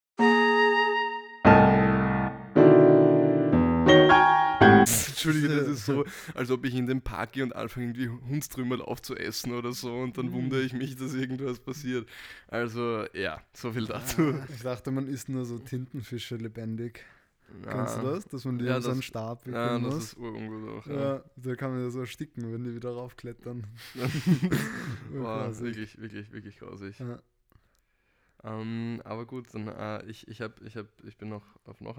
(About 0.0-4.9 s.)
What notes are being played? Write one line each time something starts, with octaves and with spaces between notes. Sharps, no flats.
A#3 G#4 A#5
C2 A2 D#5 G#5 A5 F6
B2 D3 D#3 D4 E4 F#4
E2
D#3 F#4 C#5 A#6 G7
G5 G#5 A#5 C#6 F6 G#6
G#1 A2 G4 F#5 G6 G#6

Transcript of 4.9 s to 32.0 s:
Entschuldige, das ist so, als ob ich in den Park gehe und anfange, irgendwie Hundstrümmerl aufzuessen oder so und dann Mhm. wundere ich mich, dass irgendwas passiert. Also, ja, so viel dazu. Ah, Ich dachte, man isst nur so Tintenfische lebendig. Kennst du das? Dass man die Ja, ja, so einen Stab Ja, wickeln das muss? ist urungut auch. ja. Ja. da kann man ja so ersticken, wenn die wieder raufklettern. Wow, Quasi. wirklich, wirklich, wirklich grausig. Ja. Ähm, aber gut, dann äh, ich, ich, hab, ich, hab, ich bin noch auf noch